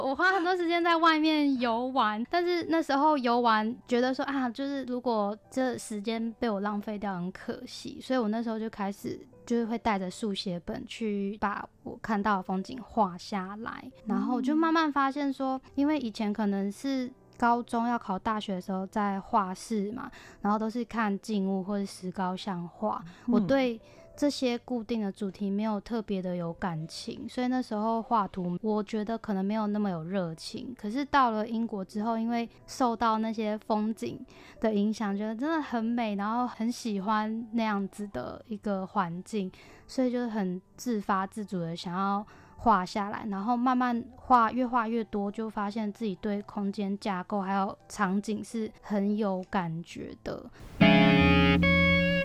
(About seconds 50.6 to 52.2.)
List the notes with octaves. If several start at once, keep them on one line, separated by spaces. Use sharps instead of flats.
F3 G#3 C#4 D4 G#4 E5 A6
E2
C#5